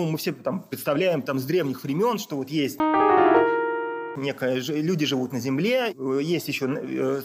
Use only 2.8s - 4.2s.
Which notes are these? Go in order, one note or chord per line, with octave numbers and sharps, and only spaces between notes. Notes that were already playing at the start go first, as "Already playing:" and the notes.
Already playing: D#4
G4
G#4
F#4
F4
E4
A#4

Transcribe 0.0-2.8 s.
мы все там представляем там с древних времен, что вот есть